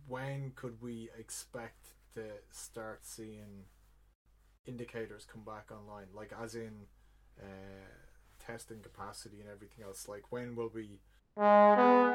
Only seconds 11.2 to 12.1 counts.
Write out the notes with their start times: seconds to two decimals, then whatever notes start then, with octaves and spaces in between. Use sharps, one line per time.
11.39 G#3
11.76 B3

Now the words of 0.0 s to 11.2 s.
When could we expect to start seeing indicators come back online? Like, as in uh, testing capacity and everything else. Like, when will we?